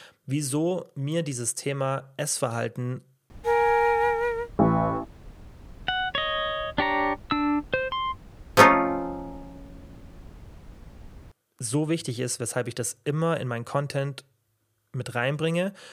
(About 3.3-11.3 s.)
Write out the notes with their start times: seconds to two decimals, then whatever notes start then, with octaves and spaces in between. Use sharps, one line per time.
3.45 A#4 G#5
4.59 A1 B4 C#6
5.88 F#5
6.15 C#5 D#5
6.78 D4 G4 C#5 A#5
7.31 D4 E6
7.74 C5
7.92 C6
8.57 F3 A3 C#4 D#4 F4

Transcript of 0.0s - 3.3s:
wieso mir dieses Thema Essverhalten